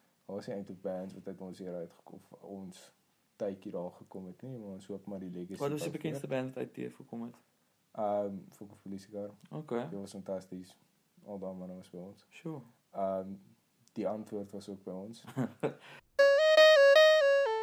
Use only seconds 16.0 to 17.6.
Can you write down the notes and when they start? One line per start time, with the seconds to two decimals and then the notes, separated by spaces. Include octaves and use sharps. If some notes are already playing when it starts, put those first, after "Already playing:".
16.19 C#5
16.38 D#5
16.57 D#5
16.76 C#5
16.95 D#5
17.21 C#5
17.46 A4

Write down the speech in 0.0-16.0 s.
Daar was nie eintlik bands wat uit ons hier uitgekom of ons tydjie daar gekom het nie, maar ons hoop maar die legacy. Wat was die bekendste band wat uit TV gekom het? Ehm um, of Police Car. Okay. Dit was fantasties. Al daai manne was by ons. Sure. Ehm um, die antwoord was ook by ons. Ja,